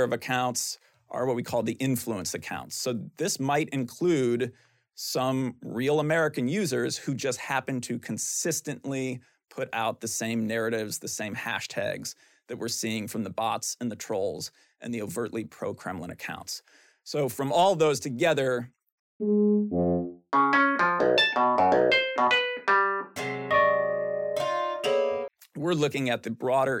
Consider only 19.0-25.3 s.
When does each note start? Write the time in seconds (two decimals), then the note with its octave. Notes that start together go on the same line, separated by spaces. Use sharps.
19.21 G#3
19.72 F2
20.33 C#3
20.53 C#4
20.79 F3
21.00 B1
21.18 A5
21.36 B2
21.58 F#2
21.72 B1
21.92 C5
22.18 B2
22.31 B4
22.68 G3
23.16 C3 F#3 G#3
23.51 D5 D#5 C#6
24.37 D#4 F4
24.84 A#3 B3 G#4 A4 C#5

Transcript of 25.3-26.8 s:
we're looking at the broader